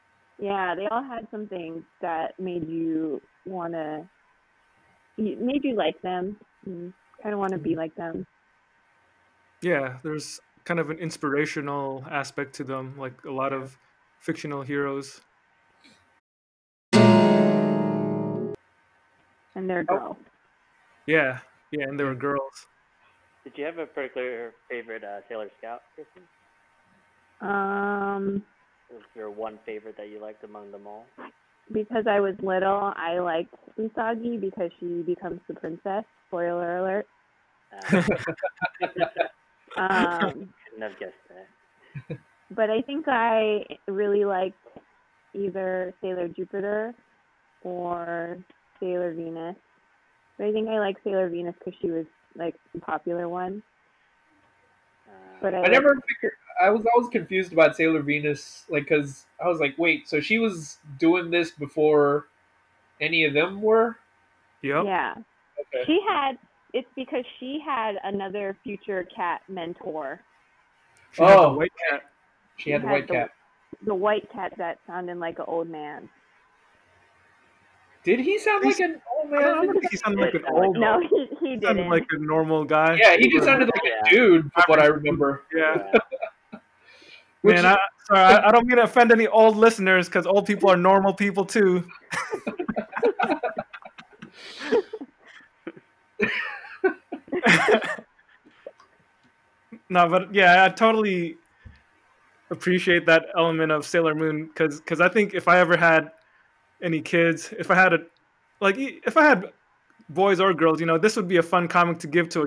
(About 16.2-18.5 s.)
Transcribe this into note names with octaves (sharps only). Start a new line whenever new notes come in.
A#2 D#3 F#3 G#3 A3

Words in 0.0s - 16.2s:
Yeah, they all had some things that made you wanna, you- made you like them. Kind of want to be like them. Yeah, there's kind of an inspirational aspect to them, like a lot of fictional heroes.